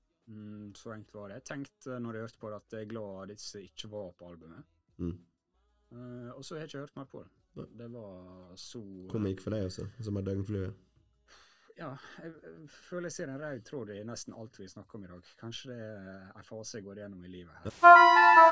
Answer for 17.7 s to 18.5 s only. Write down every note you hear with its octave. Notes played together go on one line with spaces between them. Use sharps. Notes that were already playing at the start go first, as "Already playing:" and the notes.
F4
B5
A5
E4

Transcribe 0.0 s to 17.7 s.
Mm, så enkelt var det. Jeg tenkte når jeg hørte på det, at jeg er glad disse ikke var på albumet. Mm. Uh, og så har jeg ikke hørt mer på det. Det var så Kom gikk for deg, altså? Som er døgnflue? Ja, jeg, jeg føler jeg ser en rød tråd i nesten alt vi snakker om i dag. Kanskje det er en fase jeg går gjennom i livet her.